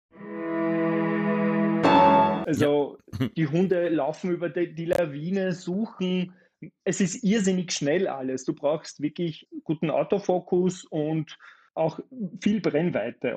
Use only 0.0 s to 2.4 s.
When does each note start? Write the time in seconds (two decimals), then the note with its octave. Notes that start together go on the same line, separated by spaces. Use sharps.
0.16 E3 G#3
1.83 F#2 C#5 A5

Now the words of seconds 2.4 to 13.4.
Also ja. die Hunde laufen über die, die, Lawine, suchen. Es ist irrsinnig schnell alles. Du brauchst wirklich guten Autofokus und auch viel Brennweite